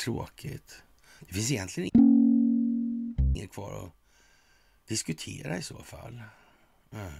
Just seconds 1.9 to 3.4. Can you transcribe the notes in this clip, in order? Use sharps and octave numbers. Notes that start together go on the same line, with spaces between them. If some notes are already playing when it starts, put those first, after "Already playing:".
A#3 C#4
C2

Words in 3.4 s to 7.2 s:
inget kvar att diskutera i så fall. Ah.